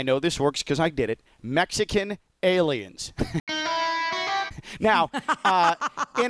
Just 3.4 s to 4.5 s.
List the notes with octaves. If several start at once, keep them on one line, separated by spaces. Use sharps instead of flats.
D#4
E4
F#4
G4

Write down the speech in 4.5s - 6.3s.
now, uh, in